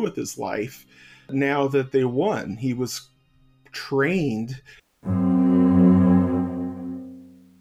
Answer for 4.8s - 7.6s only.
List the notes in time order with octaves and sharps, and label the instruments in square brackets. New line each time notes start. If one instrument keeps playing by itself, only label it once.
[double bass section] F#2 C4